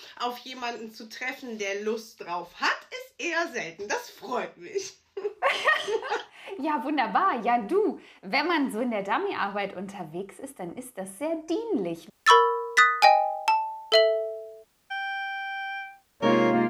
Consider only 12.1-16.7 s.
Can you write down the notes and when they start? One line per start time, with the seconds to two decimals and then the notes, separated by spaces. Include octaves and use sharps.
12.26 A#4 B5 C#6 E6 A6
12.77 D#6 F#6 A6 B6
13.02 D#5 G5 G#5
13.48 A5
13.92 A4 E5 F#7
14.91 G5
16.22 C3 G#3 A#3 D#4 F4 A#4 C#5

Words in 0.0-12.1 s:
auf jemanden zu treffen, der Lust drauf hat, ist eher selten. Das freut mich. ja, wunderbar. Ja, du, wenn man so in der Dummyarbeit unterwegs ist, dann ist das sehr dienlich,